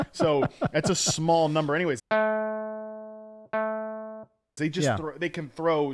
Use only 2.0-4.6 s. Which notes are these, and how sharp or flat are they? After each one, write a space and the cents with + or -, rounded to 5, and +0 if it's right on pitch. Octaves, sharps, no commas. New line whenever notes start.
A3 -30
A3 -15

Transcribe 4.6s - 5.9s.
they just Yeah. throw, they can throw